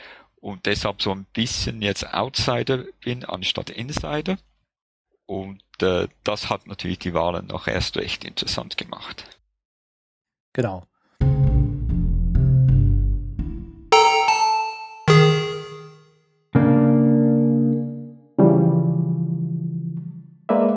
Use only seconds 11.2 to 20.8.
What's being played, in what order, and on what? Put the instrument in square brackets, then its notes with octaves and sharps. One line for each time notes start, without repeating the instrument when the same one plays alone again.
[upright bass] C#3 C4
A#1 A2
E1 F3
C3
G1
E4
[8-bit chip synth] A4 G5 A#5
A5
D#3 G#4
[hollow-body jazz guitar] C#3 A#3 D4
[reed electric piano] C#3 E3 F3 G3
G#3 A#3 B4 D5 E5